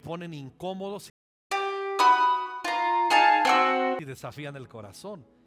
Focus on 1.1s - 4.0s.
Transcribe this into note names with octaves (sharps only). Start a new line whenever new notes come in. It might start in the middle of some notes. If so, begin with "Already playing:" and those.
G4
F#4 B5 D#6
F4 A#5
D#4 G#4 F5 A5
C4 F#4 E6